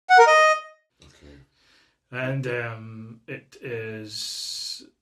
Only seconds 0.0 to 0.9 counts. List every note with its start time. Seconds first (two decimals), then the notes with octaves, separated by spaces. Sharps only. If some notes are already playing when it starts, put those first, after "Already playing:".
0.10 F#5
0.18 A#4
0.27 D#5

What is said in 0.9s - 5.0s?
okay. And um, it is